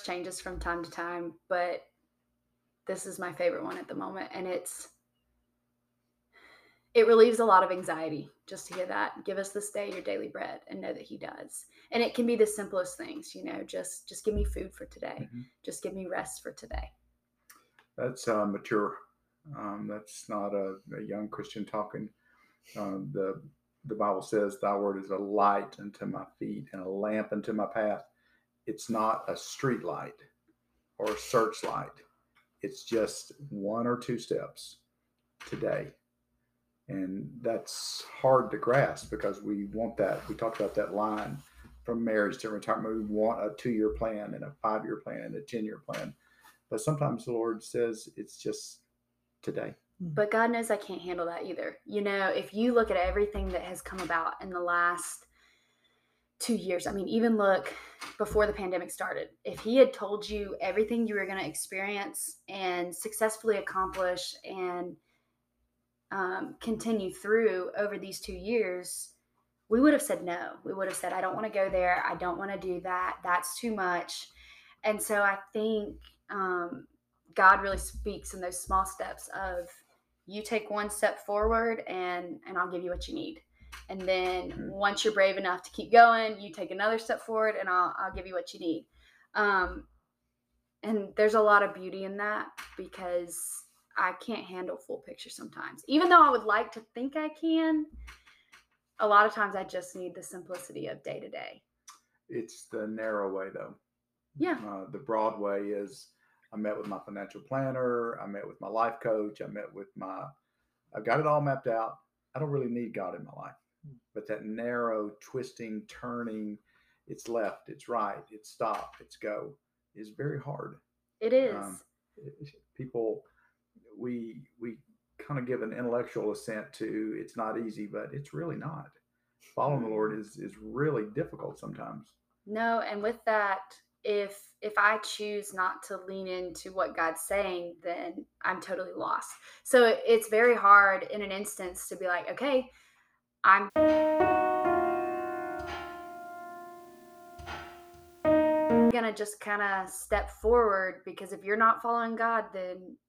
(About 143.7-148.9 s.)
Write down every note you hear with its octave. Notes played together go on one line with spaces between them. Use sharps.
D#4
F#4
F4
D#4
A#3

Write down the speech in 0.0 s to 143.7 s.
changes from time to time, but this is my favorite one at the moment, and it's it relieves a lot of anxiety just to hear that. Give us this day your daily bread and know that he does. And it can be the simplest things you know just just give me food for today. Mm-hmm. just give me rest for today. That's uh, mature. Um, that's not a, a, young christian talking. Um, the the bible says thy word is a light unto my feet and a lamp unto my path. It's not a street light or a searchlight. It's just one or two steps today and that's hard to grasp because we want that. We talked about that line from marriage to retirement. We want a two year plan and a five year plan and a 10 year plan. But sometimes the Lord says it's just today. Hmm. But God knows I can't handle that either. You know, if you look at everything that has come about in the last two years, I mean, even look before the pandemic started, if He had told you everything you were going to experience and successfully accomplish and um, continue through over these two years, we would have said no. We would have said, I don't want to go there. I don't want to do that. That's too much. And so I think um, God really speaks in those small steps of you take one step forward and and I'll give you what you need. And then mm-hmm. once you're brave enough to keep going, you take another step forward and I'll I'll give you what you need. Um, and there's a lot of beauty in that because I can't handle full picture sometimes. Even though I would like to think I can, a lot of times I just need the simplicity of day to day. It's the narrow way though. Yeah. Uh, the broad way is I met with my financial planner, I met with my life coach, I met with my, I've got it all mapped out. I don't really need God in my life. But that narrow, twisting, turning, it's left, it's right, it's stop, it's go is very hard. It is. Um, people, we we kind of give an intellectual assent to it's not easy, but it's really not. Following the Lord is is really difficult sometimes. No, and with that, if if I choose not to lean into what God's saying, then I'm totally lost. So it's very hard in an instance to be like, okay, I'm